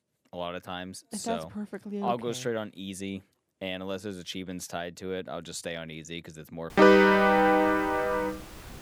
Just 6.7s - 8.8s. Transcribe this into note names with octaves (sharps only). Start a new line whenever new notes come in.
G3 D#4 G4 B4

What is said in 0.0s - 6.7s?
A lot of times, And so that's perfectly I'll go okay. straight on easy. And unless there's achievements tied to it, I'll just stay on easy because it's more